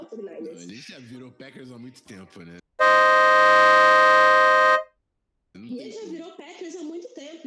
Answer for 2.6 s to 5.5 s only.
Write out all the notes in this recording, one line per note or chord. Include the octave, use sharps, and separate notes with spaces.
C5 D#5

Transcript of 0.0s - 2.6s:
é o 49ers. Ele já virou Packers há muito tempo, né?